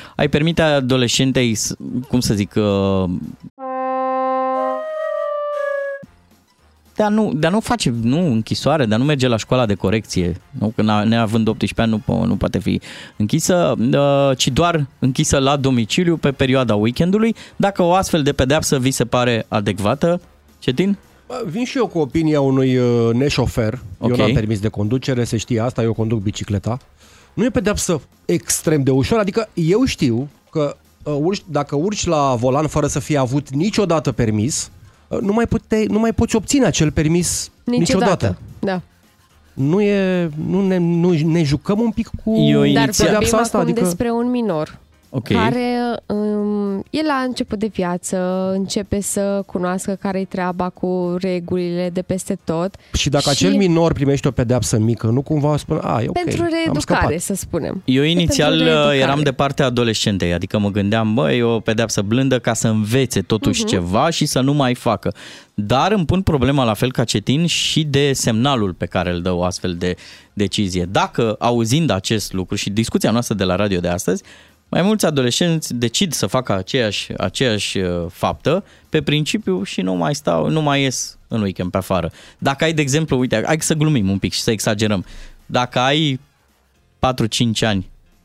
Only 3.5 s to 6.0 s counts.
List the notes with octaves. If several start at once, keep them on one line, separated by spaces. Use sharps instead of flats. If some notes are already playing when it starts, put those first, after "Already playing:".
C4
D#5
D5
C#5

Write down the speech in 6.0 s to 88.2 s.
uh, de a nu, de a nu face nu, închisoare, de a nu merge la școala de corecție, nu? că n- neavând 18 ani nu, po- nu poate fi închisă, uh, ci doar închisă la domiciliu pe perioada weekendului. Dacă o astfel de pedeapsă vi se pare adecvată, Cetin? Bă, Vin și eu cu opinia unui uh, neșofer. Ok. Eu n-am permis de conducere, se știe asta, eu conduc bicicleta. Nu e pedeapsă extrem de ușor, adică eu știu că uh, urci, dacă urci la volan fără să fie avut niciodată permis, uh, nu mai, pute, nu mai poți obține acel permis niciodată. Niciodată. Da. Nu, e, nu, ne, nu ne jucăm un pic cu Eu Dar inițial- vorbim pedeapsa acum asta, adică... despre un minor. Ok. care um, e la început de viață, începe să cunoască care-i treaba cu regulile de peste tot. Și dacă acel minor primește o pedeapsă mică, nu cumva spune, a, e ok, Pentru am reeducare, scăpat. să spunem. Eu E inițial pentru uh, reeducare. eram de partea adolescentei, adică mă gândeam, bă, e o pedeapsă blândă ca să învețe totuși Mhm. ceva și să nu mai facă. Dar îmi pun problema la fel ca Cetin și de semnalul pe care îl dă o astfel de decizie. Dacă auzind acest lucru și discuția noastră de la radio de astăzi, mai mulți adolescenți decid să facă aceeași, aceeași uh, faptă pe principiu și nu mai stau, nu mai ies în weekend pe afară. Dacă ai, de exemplu, uite, hai să glumim un pic și să exagerăm. Dacă ai 4-5 ani,